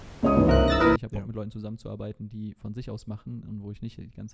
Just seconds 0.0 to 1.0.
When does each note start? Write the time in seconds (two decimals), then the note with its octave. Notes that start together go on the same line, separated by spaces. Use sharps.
0.23 C#2 C#5 D#6
0.35 G2 E3 D#4
0.47 C2 A#4 C5 E5 F#6
0.68 E6 A6 A#6
0.80 A#2 E4 A#4 B4 D#6